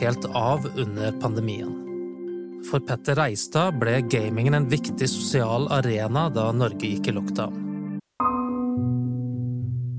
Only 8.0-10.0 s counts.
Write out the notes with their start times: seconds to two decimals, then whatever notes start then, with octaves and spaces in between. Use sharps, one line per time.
8.20 B3 C6 D#6
8.49 B3
8.77 B2
9.05 B3
9.33 B2
9.62 B2